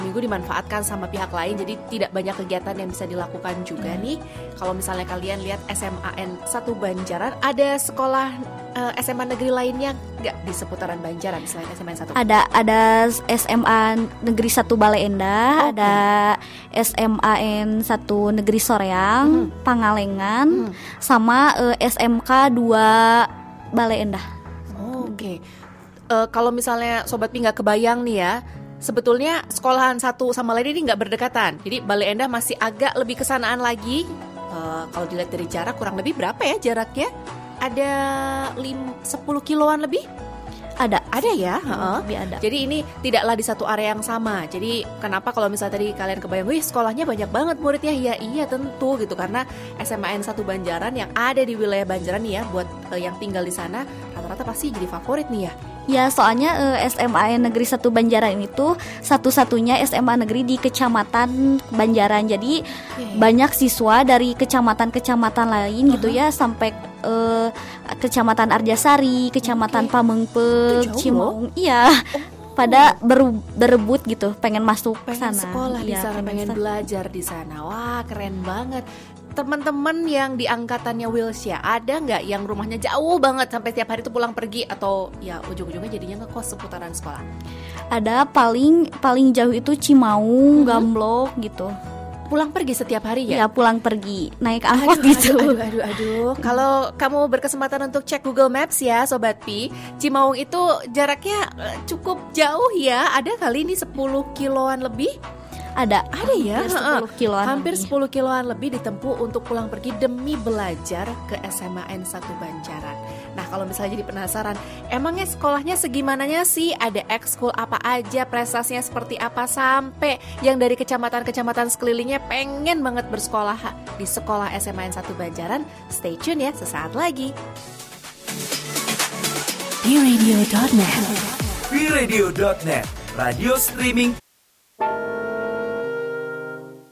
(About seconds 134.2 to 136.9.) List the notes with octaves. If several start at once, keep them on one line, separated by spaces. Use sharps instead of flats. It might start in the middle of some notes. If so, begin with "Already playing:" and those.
G#1 A2 A3 G4 A#4 D#5 A5
C3 D#3